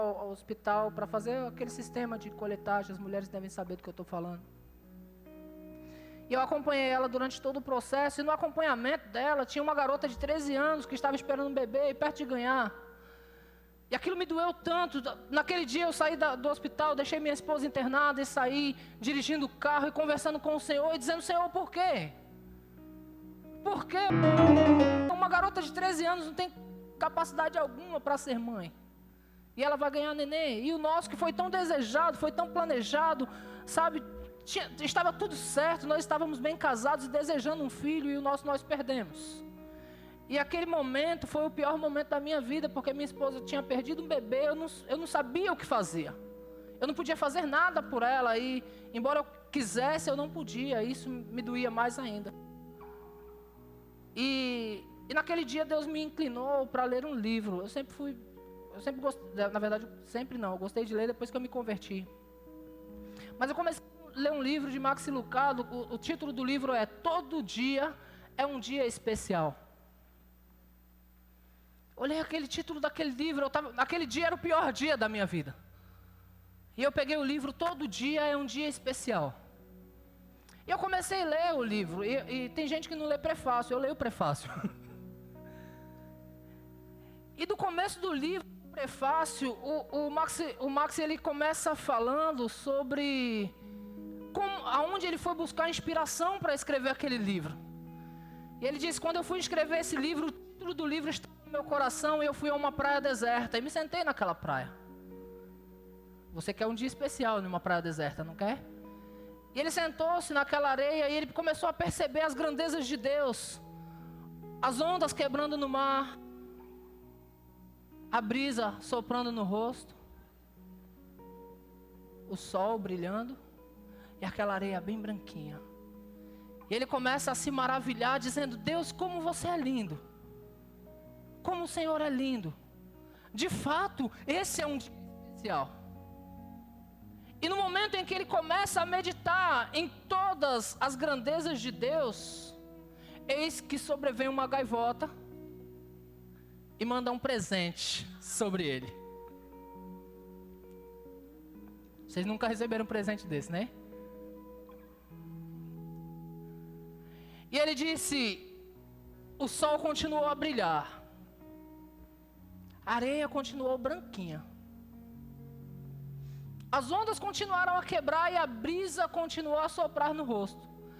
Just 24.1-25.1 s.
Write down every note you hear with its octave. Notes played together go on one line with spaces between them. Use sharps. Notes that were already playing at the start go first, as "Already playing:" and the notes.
Already playing: D2 C3 E3
D#4
F#2 D#3 E4
D4
D#4
D4
C#4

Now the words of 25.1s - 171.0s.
Uma garota de 13 anos não tem capacidade alguma para ser mãe. E ela vai ganhar neném. E o nosso que foi tão desejado, foi tão planejado, sabe? Tinha, estava tudo certo, nós estávamos bem casados e desejando um filho e o nosso nós perdemos. E aquele momento foi o pior momento da minha vida, porque minha esposa tinha perdido um bebê, eu não, eu não sabia o que fazia. Eu não podia fazer nada por ela e, embora eu quisesse, eu não podia. Isso me doía mais ainda. E e naquele dia Deus me inclinou para ler um livro. Eu sempre fui, eu sempre gostei, na verdade, sempre não, eu gostei de ler depois que eu me converti. Mas eu comecei a ler um livro de Max Lucado, o, o título do livro é Todo Dia é um Dia Especial. Olhei aquele título daquele livro, eu tava, naquele dia era o pior dia da minha vida. E eu peguei o livro Todo Dia é um Dia Especial. E eu comecei a ler o livro, e, e tem gente que não lê prefácio, eu leio o prefácio. E do começo do livro, o prefácio, o, o, Max, o Max ele começa falando sobre como, aonde ele foi buscar inspiração para escrever aquele livro. E ele diz: quando eu fui escrever esse livro, o título do livro estava meu coração e eu fui a uma praia deserta e me sentei naquela praia. Você quer um dia especial numa praia deserta, não quer? E ele sentou-se naquela areia e ele começou a perceber as grandezas de Deus, as ondas quebrando no mar, a brisa soprando no rosto, o sol brilhando e aquela areia bem branquinha. E ele começa a se maravilhar, dizendo: Deus, como você é lindo, como o Senhor é lindo. De fato, esse é um dia especial. E no momento em que ele começa a meditar em todas as grandezas de Deus, eis que sobrevém uma gaivota e manda um presente sobre ele. Vocês nunca receberam um presente desse, né? E ele disse: o sol continuou a brilhar, a areia continuou branquinha, as ondas continuaram a quebrar e a brisa continuou a soprar no rosto.